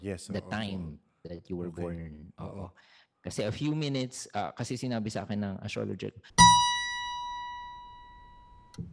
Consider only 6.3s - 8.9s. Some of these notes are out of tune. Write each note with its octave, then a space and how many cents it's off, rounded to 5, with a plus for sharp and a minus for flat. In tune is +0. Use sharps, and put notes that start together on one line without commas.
B5 -25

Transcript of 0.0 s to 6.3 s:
Yes. The oo, time that you were Okay. born. Oo. Kasi a few minutes, ah, kasi sinabi sa akin ng astrologer,